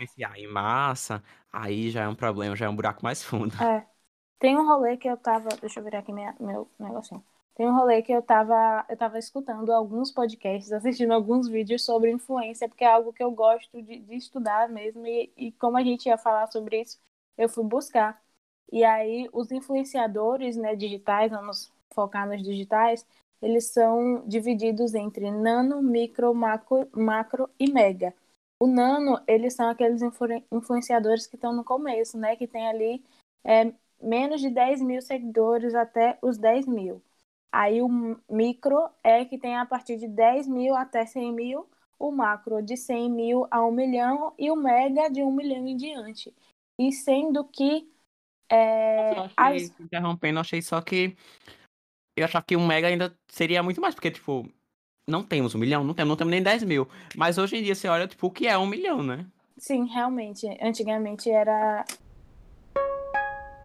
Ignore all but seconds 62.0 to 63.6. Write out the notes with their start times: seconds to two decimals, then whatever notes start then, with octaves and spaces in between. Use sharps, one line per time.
62.76 C#5
63.14 G#5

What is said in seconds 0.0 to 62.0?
influenciar em massa, aí já é um problema, já é um buraco mais fundo. É. Tem um rolê que eu tava. Deixa eu virar aqui minha, meu negocinho. Tem um rolê que eu tava, eu tava escutando alguns podcasts, assistindo alguns vídeos sobre influência, porque é algo que eu gosto de, de estudar mesmo. E, e como a gente ia falar sobre isso, eu fui buscar. E aí, os influenciadores né, digitais, vamos focar nos digitais, eles são divididos entre nano, micro, macro, macro e mega. O nano, eles são aqueles influ- influenciadores que estão no começo, né? Que tem ali é, menos de 10 mil seguidores até os 10 mil. Aí o micro é que tem a partir de 10 mil até 100 mil, o macro de 100 mil a 1 milhão e o mega de 1 milhão em diante. E sendo que é, Eu achei, as- interrompendo, achei só que. Eu achava que um mega ainda seria muito mais, porque, tipo, não temos um milhão, não temos, não temos nem 10 mil. Mas hoje em dia você olha, tipo, o que é um milhão, né? Sim, realmente. Antigamente era,